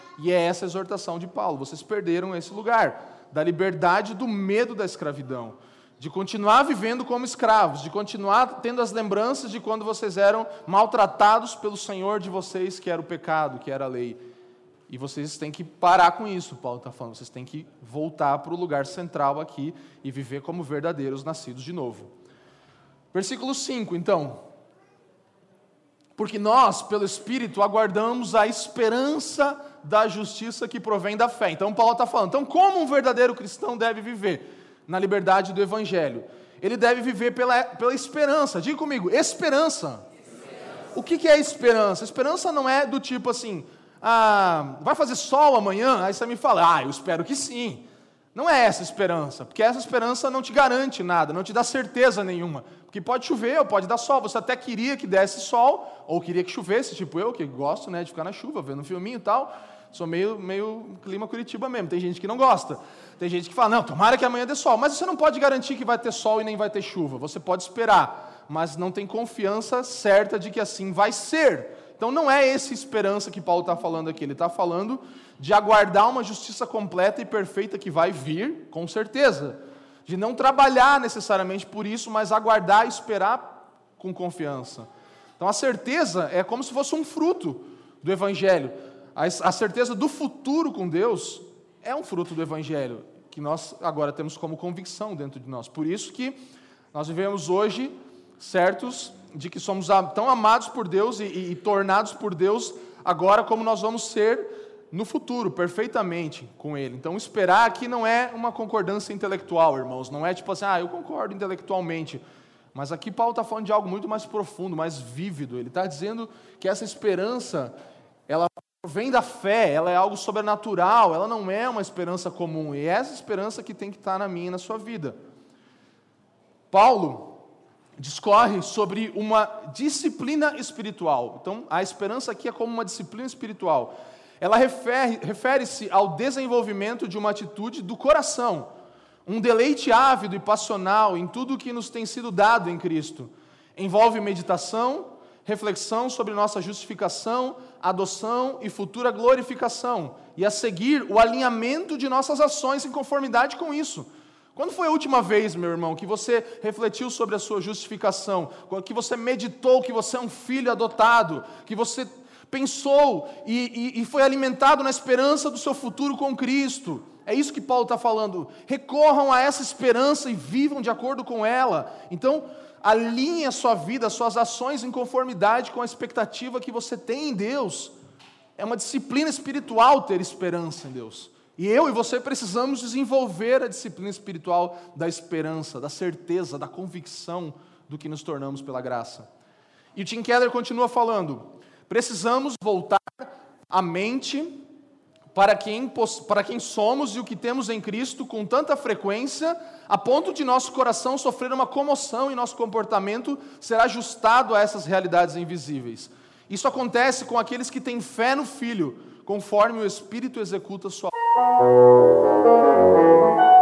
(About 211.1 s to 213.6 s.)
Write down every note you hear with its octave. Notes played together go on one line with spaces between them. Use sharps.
A#5
B3
B2
E2
G#2
A#3
C#3
F#2
E3
A3
F#5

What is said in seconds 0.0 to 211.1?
E é essa a exortação de Paulo. Vocês perderam esse lugar da liberdade do medo da escravidão de continuar vivendo como escravos, de continuar tendo as lembranças de quando vocês eram maltratados pelo Senhor de vocês, que era o pecado, que era a lei. E vocês têm que parar com isso, Paulo está falando. Vocês têm que voltar para o lugar central aqui e viver como verdadeiros nascidos de novo. Versículo 5, então. Porque nós, pelo Espírito, aguardamos a esperança da justiça que provém da fé. Então, Paulo está falando. Então, como um verdadeiro cristão deve viver? na liberdade do Evangelho. Ele deve viver pela, pela esperança. Diga comigo, esperança. esperança. O que, que é esperança? Esperança não é do tipo assim, ah, vai fazer sol amanhã? Aí você me fala, ah, eu espero que sim. Não é essa esperança, porque essa esperança não te garante nada, não te dá certeza nenhuma. Porque pode chover ou pode dar sol. Você até queria que desse sol, ou queria que chovesse, tipo eu, que gosto né, de ficar na chuva, vendo um filminho e tal. Sou meio, meio clima Curitiba mesmo. Tem gente que não gosta. Tem gente que fala, não, tomara que amanhã dê sol. Mas você não pode garantir que vai ter sol e nem vai ter chuva. Você pode esperar, mas não tem confiança certa de que assim vai ser. Então não é essa esperança que Paulo está falando aqui. Ele está falando de aguardar uma justiça completa e perfeita que vai vir, com certeza. De não trabalhar necessariamente por isso, mas aguardar e esperar com confiança. Então a certeza é como se fosse um fruto do Evangelho a certeza do futuro com Deus é um fruto do Evangelho, que nós agora temos como convicção dentro de nós. Por isso que nós vivemos hoje certos de que somos tão amados por Deus e, e, e tornados por Deus agora como nós vamos ser no futuro, perfeitamente com Ele. Então, esperar aqui não é uma concordância intelectual, irmãos. Não é tipo assim, ah, eu concordo intelectualmente. Mas aqui Paulo está falando de algo muito mais profundo, mais vívido. Ele está dizendo que essa esperança, ela vem da fé, ela é algo sobrenatural, ela não é uma esperança comum, e é essa esperança que tem que estar na minha e na sua vida. Paulo discorre sobre uma disciplina espiritual. Então, a esperança aqui é como uma disciplina espiritual. Ela refere-se refere ao desenvolvimento de uma atitude do coração, um deleite ávido e passional em tudo o que nos tem sido dado em Cristo. Envolve meditação, reflexão sobre nossa justificação, adoção e futura glorificação, e a seguir o alinhamento de nossas ações em conformidade com isso. Quando foi a última vez, meu irmão, que você refletiu sobre a sua justificação, que você meditou que você é um filho adotado, que você pensou e, e, e foi alimentado na esperança do seu futuro com Cristo? É isso que Paulo está falando. Recorram a essa esperança e vivam de acordo com ela. Então, alinhe a sua vida, as suas ações em conformidade com a expectativa que você tem em Deus. É uma disciplina espiritual ter esperança em Deus. E eu e você precisamos desenvolver a disciplina espiritual da esperança, da certeza, da convicção do que nos tornamos pela graça. E o Tim Keller continua falando: precisamos voltar a mente para quem, para quem somos e o que temos em Cristo com tanta frequência, a ponto de nosso coração sofrer uma comoção e nosso comportamento ser ajustado a essas realidades invisíveis. Isso acontece com aqueles que têm fé no Filho, conforme o Espírito executa a sua